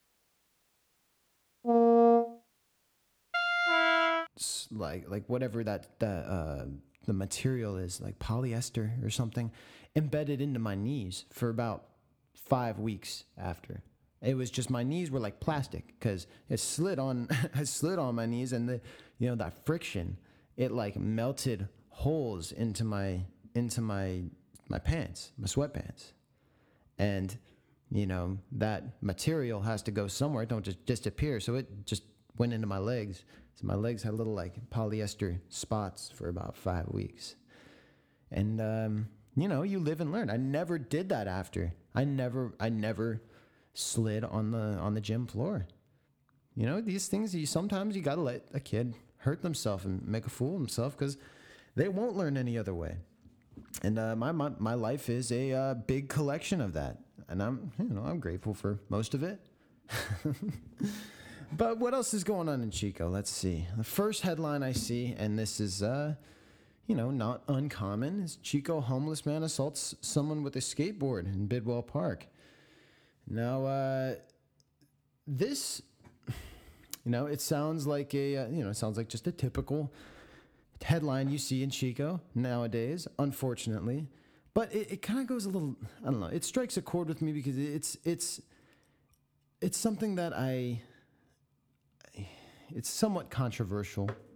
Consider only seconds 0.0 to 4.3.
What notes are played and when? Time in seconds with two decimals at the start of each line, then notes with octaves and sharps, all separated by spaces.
1.67 A#3
3.35 F5
3.68 E4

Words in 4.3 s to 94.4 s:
like like whatever that that uh, the material is like polyester or something embedded into my knees for about five weeks after. It was just my knees were like plastic because it slid on, it slid on my knees, and the, you know, that friction, it like melted holes into my into my my pants, my sweatpants, and you know that material has to go somewhere. It don't just disappear. So it just went into my legs. So my legs had little like polyester spots for about five weeks. And, um, you know, you live and learn. I never did that after. I never, I never slid on the, on the gym floor. You know, these things, you sometimes you got to let a kid hurt themselves and make a fool of himself because they won't learn any other way. And uh, my, my my life is a uh, big collection of that, and I'm you know I'm grateful for most of it. But what else is going on in Chico? Let's see. The first headline I see, and this is, uh, you know, not uncommon, is Chico homeless man assaults someone with a skateboard in Bidwell Park. Now, uh, this You know, it sounds like a uh, you know, it sounds like just a typical headline you see in Chico nowadays, unfortunately. But it, it kind of goes a little I don't know, it strikes a chord with me because it's it's it's something that I it's somewhat controversial